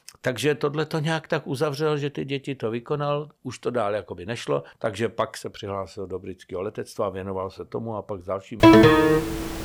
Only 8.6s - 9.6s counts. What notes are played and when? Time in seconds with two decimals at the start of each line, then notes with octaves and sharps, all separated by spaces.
8.63 E4
8.73 A3
8.83 D#3